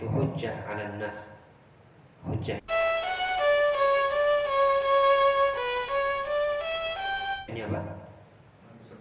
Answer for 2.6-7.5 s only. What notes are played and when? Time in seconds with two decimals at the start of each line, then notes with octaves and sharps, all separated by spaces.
2.70 E5
3.06 F#5
3.41 D5
3.77 C#5
4.13 D5
4.48 C#5
4.85 C#5
5.56 B4
5.91 C#5
6.27 D5
6.63 E5
6.99 G5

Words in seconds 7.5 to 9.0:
ini apa?